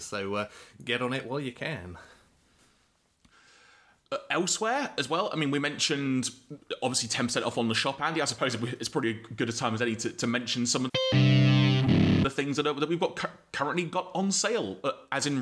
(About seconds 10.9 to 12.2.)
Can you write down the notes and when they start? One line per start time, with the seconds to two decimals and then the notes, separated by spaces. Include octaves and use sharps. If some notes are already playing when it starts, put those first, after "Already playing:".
10.95 C5
11.13 G2 C3
11.87 E1 C2 G2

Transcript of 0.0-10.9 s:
So get on it while you can. Uh, elsewhere as well. I mean, we mentioned obviously 10% off on the shop, Andy. I suppose it's probably as good a time as any to, to mention some of